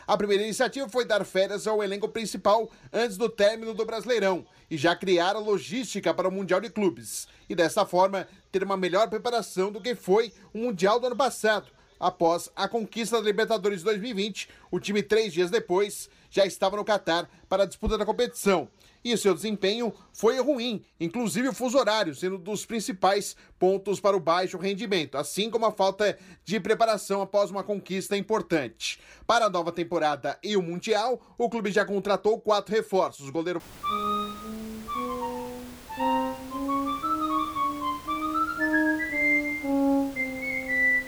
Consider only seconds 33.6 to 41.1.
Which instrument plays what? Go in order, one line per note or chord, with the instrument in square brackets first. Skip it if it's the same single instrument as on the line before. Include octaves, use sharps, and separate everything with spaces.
[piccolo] D6
[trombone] G#3 [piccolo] D#6
[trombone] A3
[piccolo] D6
[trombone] B3 [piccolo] C#6
[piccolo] C6
A#5
A5
A5
[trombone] C4 [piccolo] A#5
[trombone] C#4 [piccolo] C6
[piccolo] C#6
D6
[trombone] D#4 [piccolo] E6
[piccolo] D#6
C#6
D6
[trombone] D4 [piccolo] C#6
[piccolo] C6
[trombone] D#4 [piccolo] D6
[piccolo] D#6
E6
F6
[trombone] D#4 [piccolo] A6
[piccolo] G#6
G#6
B6
[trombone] D4 [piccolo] C7
[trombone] C#4
[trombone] C4 [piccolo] C7
[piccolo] C#7
C7
B6